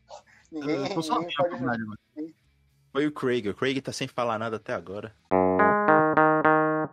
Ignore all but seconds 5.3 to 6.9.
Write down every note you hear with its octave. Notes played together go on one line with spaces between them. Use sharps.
F#2
G#3
D#3
D#3
D#3